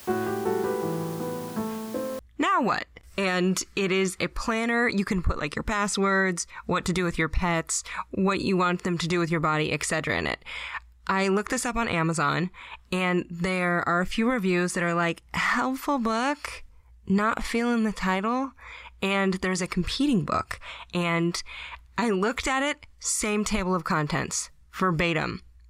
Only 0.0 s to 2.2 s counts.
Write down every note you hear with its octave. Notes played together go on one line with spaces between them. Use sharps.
A2 F#4
G4
G3 F#4 A4
G4 B4
E3
B3
A3
C4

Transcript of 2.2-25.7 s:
Now what? And it is a planner. You can put like your passwords, what to do with your pets, what you want them to do with your body, etc. in it. I looked this up on Amazon and there are a few reviews that are like helpful book, not feeling the title. And there's a competing book and I looked at it, same table of contents, verbatim.